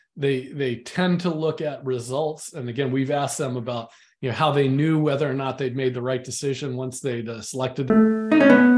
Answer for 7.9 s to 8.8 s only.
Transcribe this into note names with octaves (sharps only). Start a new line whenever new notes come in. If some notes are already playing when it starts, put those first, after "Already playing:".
Already playing: A3
D#4
C#4
B3